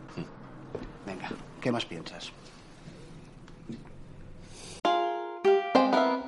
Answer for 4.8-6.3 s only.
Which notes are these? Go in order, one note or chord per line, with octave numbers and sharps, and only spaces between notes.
F4 G#4 A#4
G4 F5
G#3 C4 C5 G5
B3 E4 A#4 E5 F5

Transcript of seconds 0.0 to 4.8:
Venga, ¿qué más piensas?